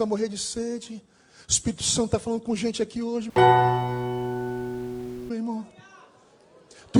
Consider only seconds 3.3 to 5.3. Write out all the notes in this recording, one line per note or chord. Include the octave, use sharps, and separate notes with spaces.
B2 F#5 A5